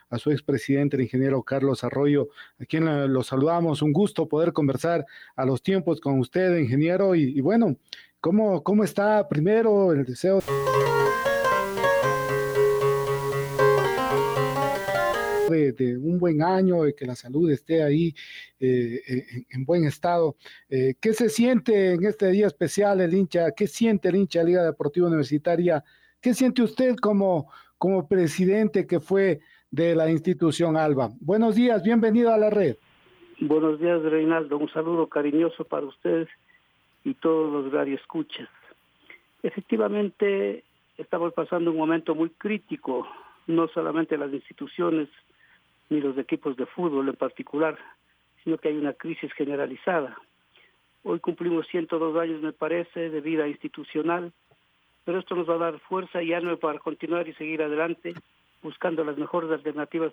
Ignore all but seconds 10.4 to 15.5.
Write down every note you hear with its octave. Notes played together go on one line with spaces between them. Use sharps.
C#3
C5
C#3
C5
A#4
A#3
C5
A#3 C#5
C5
G3
A#3
C#5
C#3 C5
C#3
C#3
C#3
C#3
C#3
C#3 C5
G4
A#3
C4
C#3
A#3
C#3 C4
C#4
G3
G4
G3
F4
A#3 G#4